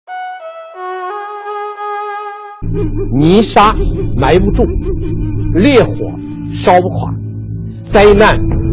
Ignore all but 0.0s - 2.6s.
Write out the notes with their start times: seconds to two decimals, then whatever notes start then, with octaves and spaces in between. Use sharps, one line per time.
0.08 F#5
0.42 E5
0.76 F#4
1.10 G#4
1.44 G#4
1.77 G#4